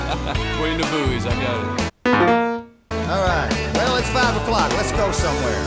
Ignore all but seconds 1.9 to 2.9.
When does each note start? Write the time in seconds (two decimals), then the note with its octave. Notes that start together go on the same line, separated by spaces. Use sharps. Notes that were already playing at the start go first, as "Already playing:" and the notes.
2.05 B3
2.13 G#2
2.20 F3
2.28 A#3